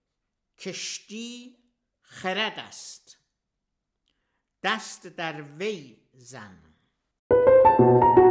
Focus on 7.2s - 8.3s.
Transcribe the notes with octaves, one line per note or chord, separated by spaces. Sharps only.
B4
C5
A5
B2
A#5
F#4